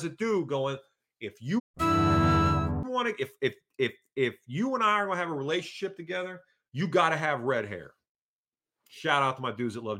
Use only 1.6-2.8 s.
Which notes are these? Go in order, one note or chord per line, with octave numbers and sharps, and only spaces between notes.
E2 G2 D3 E4 E6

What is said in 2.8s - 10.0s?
want to, if if if if you and I are gonna have a relationship together, you gotta have red hair. Shout out to my dudes that love